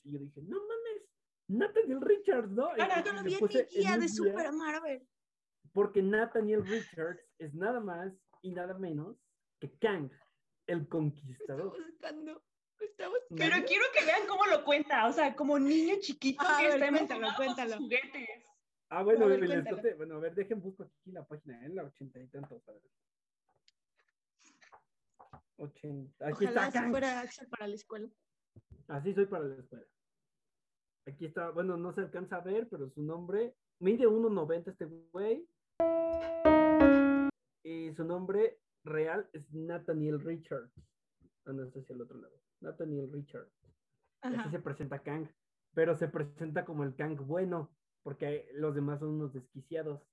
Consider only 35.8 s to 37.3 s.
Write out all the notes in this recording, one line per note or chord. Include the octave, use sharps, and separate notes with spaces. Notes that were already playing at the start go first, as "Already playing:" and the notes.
Already playing: E4
D#4
C#4